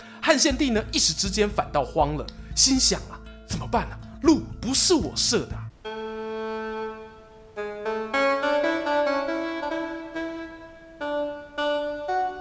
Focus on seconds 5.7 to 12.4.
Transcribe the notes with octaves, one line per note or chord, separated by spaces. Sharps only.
A3
G#3
A3
C#4
D4
E4
D4
C#4
E4
D4
E4
E4
D4
D4
F#4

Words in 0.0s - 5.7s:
汉献帝呢，一时之间反倒慌了，心想啊，怎么办啊？鹿不是我射的、啊。